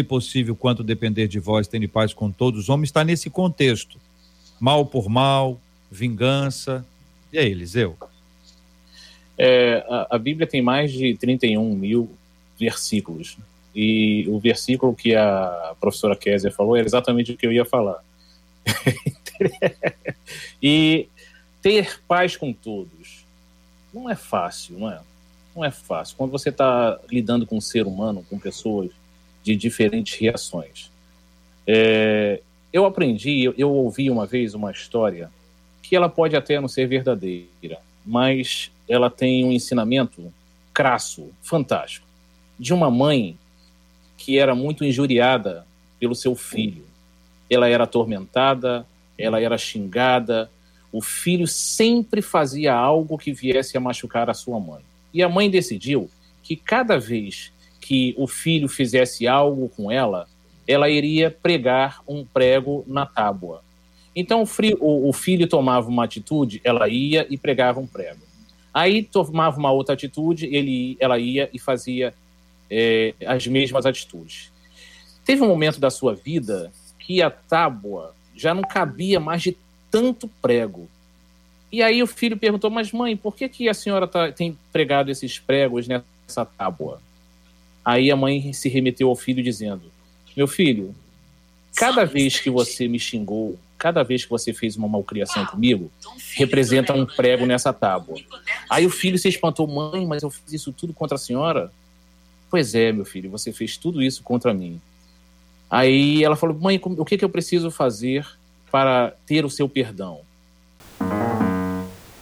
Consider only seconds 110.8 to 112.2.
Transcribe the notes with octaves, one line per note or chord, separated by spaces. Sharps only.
F#2
G#2
A#2
A2
F#2